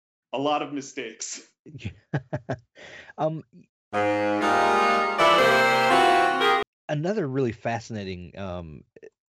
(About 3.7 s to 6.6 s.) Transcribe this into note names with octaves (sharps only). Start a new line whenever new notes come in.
G#2
G3 G#3 A#3 D#4 F4
E3 F3 D4 E4 A4 D5
C3 A#3 C5
E3 C4 F4 F#4
G4 G#4 A#4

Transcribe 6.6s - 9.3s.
another really fascinating um,